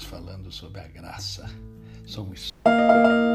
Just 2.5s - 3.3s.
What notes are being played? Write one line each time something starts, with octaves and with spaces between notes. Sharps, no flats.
A#3 F5
D#5
F5
A#3
F5
D#5